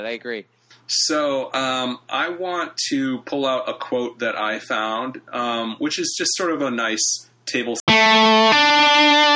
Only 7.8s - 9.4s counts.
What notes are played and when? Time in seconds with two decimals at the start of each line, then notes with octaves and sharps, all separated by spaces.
7.89 A3
8.52 D4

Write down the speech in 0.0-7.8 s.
I agree. So um, I want to pull out a quote that I found, um, which is just sort of a nice table